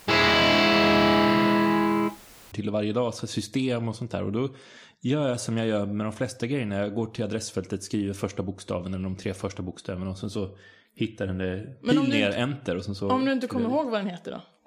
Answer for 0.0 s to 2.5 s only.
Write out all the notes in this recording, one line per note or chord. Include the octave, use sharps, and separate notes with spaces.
G#3 E4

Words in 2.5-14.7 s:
till varje dag, så system och sånt där. Och då gör jag som jag gör med de flesta grejerna. Jag går till adressfältet, skriver första bokstaven eller de tre första bokstäverna och sen så hittar den det, pil ner inte- enter och sen så... Om du inte kommer ihåg vad den heter då?